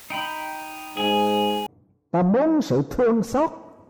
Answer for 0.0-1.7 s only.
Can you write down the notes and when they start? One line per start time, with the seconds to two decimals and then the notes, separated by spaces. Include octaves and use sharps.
0.10 D#4 G5 B5
0.97 G#2 G#4 G#5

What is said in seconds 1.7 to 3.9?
ta muốn sự thương xót,